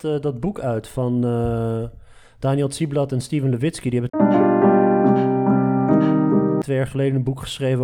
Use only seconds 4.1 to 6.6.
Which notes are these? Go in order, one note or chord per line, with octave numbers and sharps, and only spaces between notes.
D#4
B2 G3 D4
F4
G4
B2 G3 G4
C3 G3
C3 G3
C3 D#3 G3 D#4
C3 D#3 G3 G4